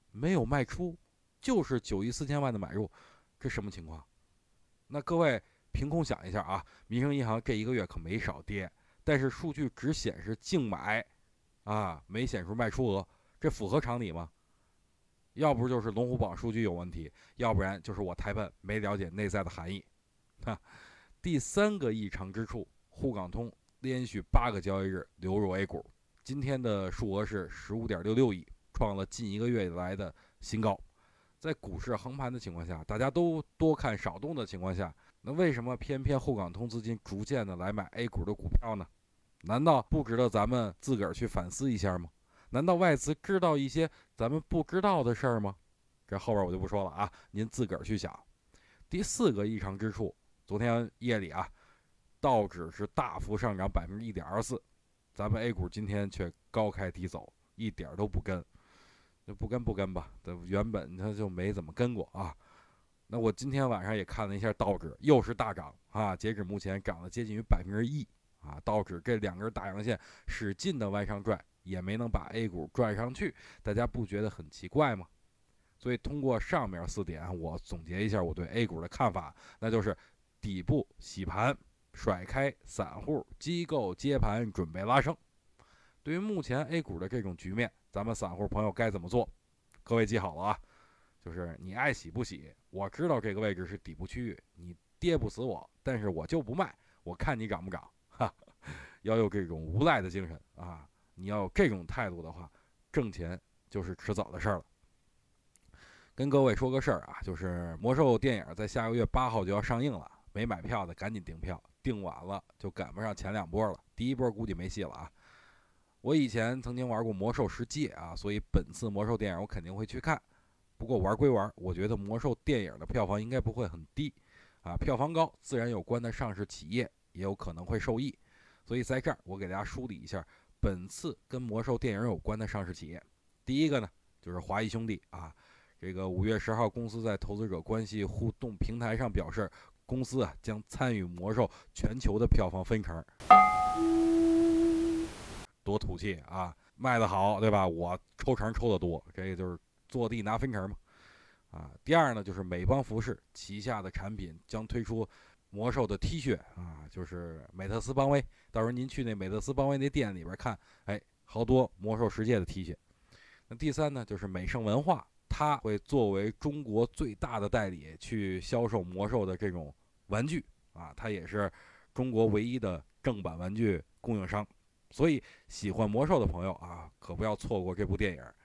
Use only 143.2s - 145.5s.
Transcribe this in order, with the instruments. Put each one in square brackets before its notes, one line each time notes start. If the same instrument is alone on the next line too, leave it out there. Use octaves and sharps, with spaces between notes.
[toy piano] F#5 G#5 D#6
[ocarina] E4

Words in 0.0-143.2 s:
没有卖出，就是九亿四千万的买入，这什么情况？那各位凭空想一下啊，民生银行这一个月可没少跌，但是数据只显示净买，啊，没显示卖出额，这符合常理吗？要不就是龙虎榜数据有问题，要不然就是我太笨，没了解内在的含义。哈，第三个异常之处，沪港通 连续八个交易日流入 A 股，今天的数额是十五点六六亿。创了近一个月以来的新高，在股市横盘的情况下，大家都多看少动的情况下，那为什么偏偏沪港通资金逐渐的来买 A 股的股票呢？难道不值得咱们自个儿去反思一下吗？难道外资知道一些咱们不知道的事儿吗？这后边我就不说了啊，您自个儿去想。第四个异常之处，昨天夜里啊，道指是大幅上涨百分之一点二四，咱们 A 股今天却高开低走，一点都不跟。就不跟不跟吧，它原本它就没怎么跟过啊。那我今天晚上也看了一下道指，又是大涨啊！截止目前涨了接近于百分之一啊。道指这两根大阳线使劲的往上拽，也没能把 A 股拽上去，大家不觉得很奇怪吗？所以通过上面四点，我总结一下我对 A 股的看法，那就是 底部洗盘，甩开散户机构接盘，准备拉升。对于目前 A 股的这种局面，咱们散户朋友该怎么做？各位记好了啊，就是你爱洗不洗，我知道这个位置是底部区域，你跌不死我，但是我就不卖，我看你涨不涨。哈，要有这种无赖的精神啊！你要有这种态度的话，挣钱就是迟早的事儿了。跟各位说个事儿啊，就是魔兽电影在下个月八号就要上映了，没买票的赶紧订票，订晚了就赶不上前两波了，第一波估计没戏了啊。我以前曾经玩过《魔兽世界》啊，所以本次魔兽电影我肯定会去看。不过玩归玩，我觉得魔兽电影的票房应该不会很低，啊，票房高自然有关的上市企业也有可能会受益。所以在这儿我给大家梳理一下本次跟魔兽电影有关的上市企业。第一个呢就是华谊兄弟啊，这个五月十号公司在投资者关系互动平台上表示，公司啊将参与魔兽全球的票房分成。